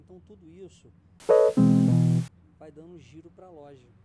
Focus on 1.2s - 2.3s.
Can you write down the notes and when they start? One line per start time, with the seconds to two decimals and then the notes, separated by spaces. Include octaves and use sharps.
1.29 A4 B4 C#5 D#5
1.57 B2 E3 G#3 C4
1.88 B2 E3